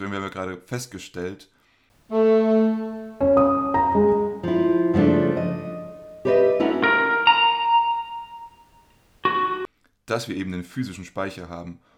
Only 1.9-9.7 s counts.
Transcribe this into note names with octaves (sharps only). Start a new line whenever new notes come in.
A3
C#4
D#6
A#5
G#3
F3 E4
C#3 F3 G#3 A3 D4
D#5
G4 G#4 B4 C#5 D#5 E5
A3 C#4 E4 F#4 A#4
A#4
A#5
F#4